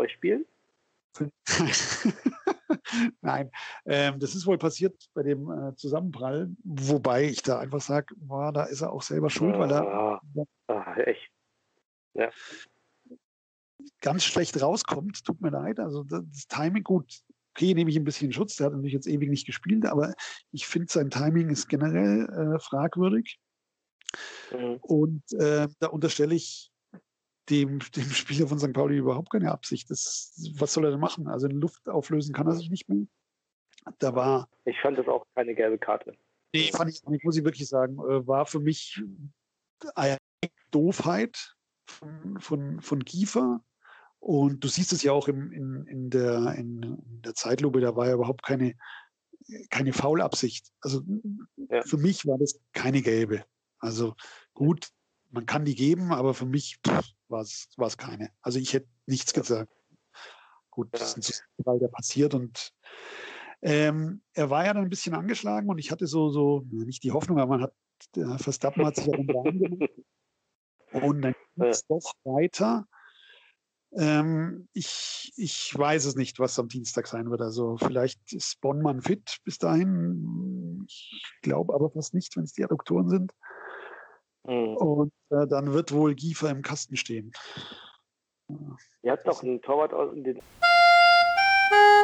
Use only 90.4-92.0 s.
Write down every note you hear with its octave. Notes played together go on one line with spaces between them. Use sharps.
F5
G5
G#4